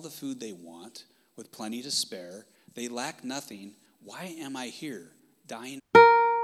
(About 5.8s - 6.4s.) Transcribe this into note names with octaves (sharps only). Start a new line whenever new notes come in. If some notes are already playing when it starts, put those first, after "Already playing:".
A#4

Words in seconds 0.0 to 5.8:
the food they want with plenty to spare. They lack nothing. Why am I here, dying